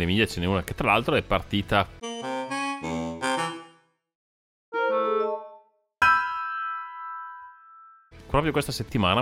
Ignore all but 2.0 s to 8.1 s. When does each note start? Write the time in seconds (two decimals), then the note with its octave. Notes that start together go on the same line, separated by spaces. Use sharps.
2.02 A#3
2.22 C3
2.50 C#4
2.83 E2
3.22 C3
3.37 E3
4.74 E4 A#4 C5
4.91 A3
5.05 G#4 A4
5.20 D#5 A5
6.02 B5 E6 F6 G6 D#7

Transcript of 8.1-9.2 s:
proprio questa settimana,